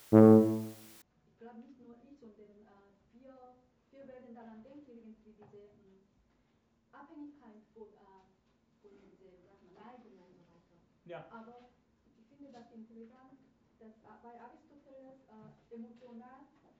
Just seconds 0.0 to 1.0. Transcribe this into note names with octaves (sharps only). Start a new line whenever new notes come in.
A2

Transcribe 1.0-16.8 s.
ich glaube nicht nur ich, sondern äh, wir, wir werden daran denken, irgendwie diese ähm, Abhängigkeit von, äh, von dieser Neigung und so weiter. Ja. Aber ich finde das interessant, dass äh, bei Aristoteles äh, emotional,